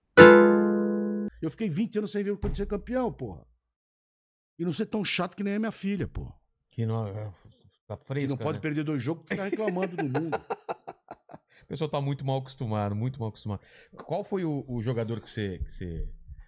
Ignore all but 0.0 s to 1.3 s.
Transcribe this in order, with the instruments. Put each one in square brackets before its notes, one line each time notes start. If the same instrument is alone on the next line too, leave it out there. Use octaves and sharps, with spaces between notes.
[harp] G#3 F4 A4 B4